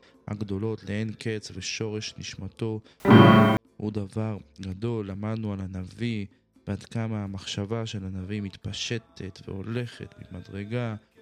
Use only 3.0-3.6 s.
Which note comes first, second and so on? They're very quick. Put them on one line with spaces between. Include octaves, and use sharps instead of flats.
G3 C#3 A2 F3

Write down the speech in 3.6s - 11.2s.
הוא דבר גדול. למדנו על הנביא ועד כמה המחשבה של הנביא מתפשטת והולכת ממדרגה